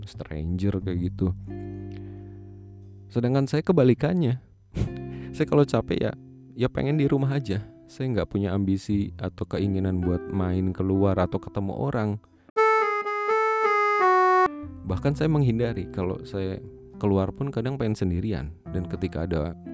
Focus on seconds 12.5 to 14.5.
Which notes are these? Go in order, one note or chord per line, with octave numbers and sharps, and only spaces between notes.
A4
G#4
G#4
A4
G#4
F#4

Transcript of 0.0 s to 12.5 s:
stranger kayak gitu. Sedangkan saya kebalikannya. saya kalau capek ya ya pengen di rumah aja. Saya nggak punya ambisi atau keinginan buat main keluar atau ketemu orang.